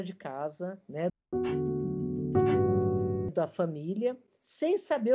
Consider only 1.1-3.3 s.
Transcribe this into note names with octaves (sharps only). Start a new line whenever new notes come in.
E2 F#4
D3
A3
F#3
E2
D3
A1 F#4
G2
F#3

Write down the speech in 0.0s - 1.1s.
de casa, né?